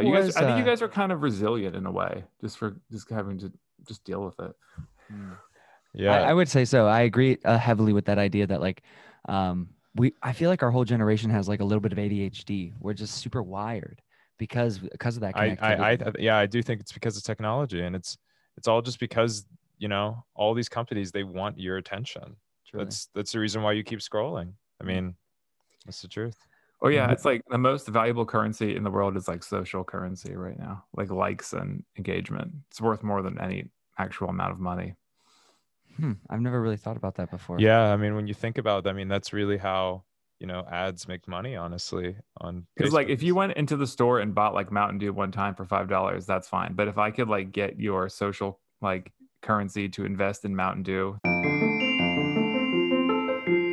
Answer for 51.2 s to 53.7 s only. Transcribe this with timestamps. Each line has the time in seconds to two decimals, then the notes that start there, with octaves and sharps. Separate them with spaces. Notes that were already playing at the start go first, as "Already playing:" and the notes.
51.24 F2 D7
51.43 D3 C7
51.61 A3
51.80 C4 F7
51.99 F2 D7
52.17 D3
52.36 A3
52.54 C4
52.73 F3
52.91 C4
53.09 A4
53.28 C5
53.47 F3 C7